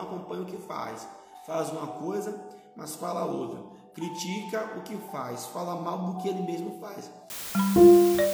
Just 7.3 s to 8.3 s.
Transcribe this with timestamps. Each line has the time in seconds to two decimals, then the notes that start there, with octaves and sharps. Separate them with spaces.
7.55 G3 B5
7.76 F4
8.19 D5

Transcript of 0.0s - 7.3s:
acompanha o que faz. Faz uma coisa, mas fala outra. Critica o que faz, fala mal do que ele mesmo faz.